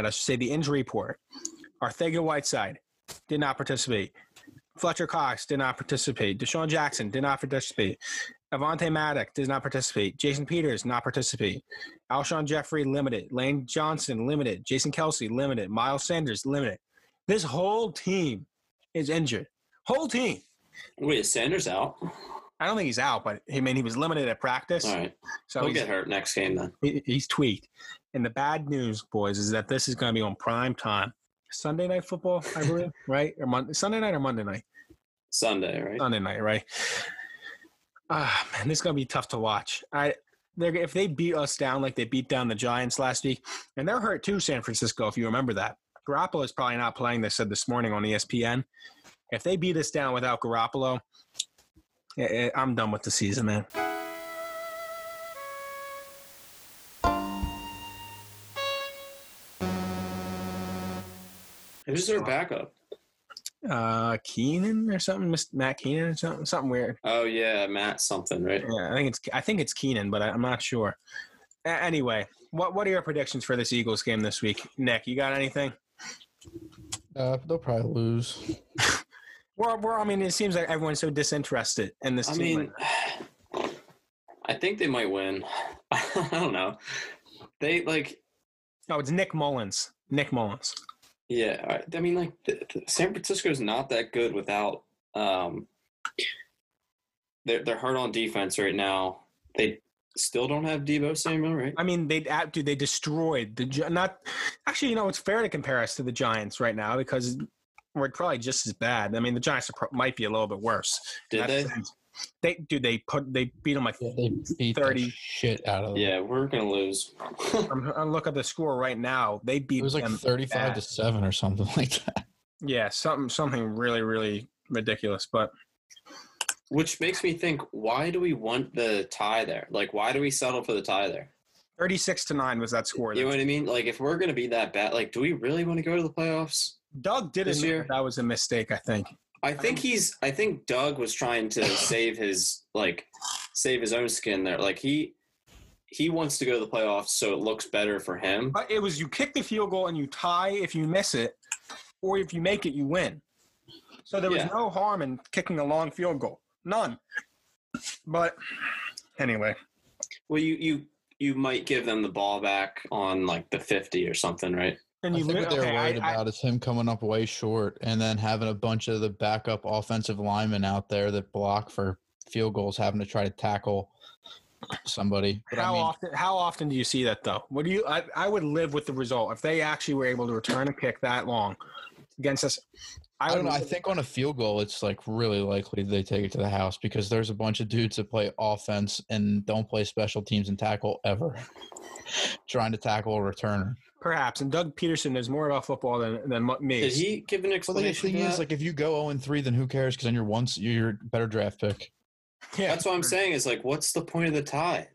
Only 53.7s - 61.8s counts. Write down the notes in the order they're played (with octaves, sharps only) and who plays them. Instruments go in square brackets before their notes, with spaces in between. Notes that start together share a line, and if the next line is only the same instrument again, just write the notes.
[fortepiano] E4 G#4 F#5 [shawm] E5
[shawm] C#5
[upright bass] G3 [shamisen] D4 F4 [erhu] A#5
[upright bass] G#2
[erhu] C#5
[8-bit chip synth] F#2 F#3